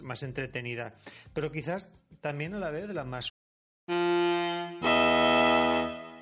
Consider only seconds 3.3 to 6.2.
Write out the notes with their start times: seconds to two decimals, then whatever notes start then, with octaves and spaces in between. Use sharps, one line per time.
3.89 F3
4.83 E2 D#5 E5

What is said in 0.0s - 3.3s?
más entretenida, pero quizás también a la vez la más